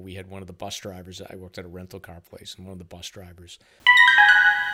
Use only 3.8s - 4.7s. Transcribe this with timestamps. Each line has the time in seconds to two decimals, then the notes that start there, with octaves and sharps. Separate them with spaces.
3.87 B5
3.97 A#6
4.08 G6
4.18 G#5
4.29 F#6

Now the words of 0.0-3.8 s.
We had one of the bus drivers. I worked at a rental car place, and one of the bus drivers,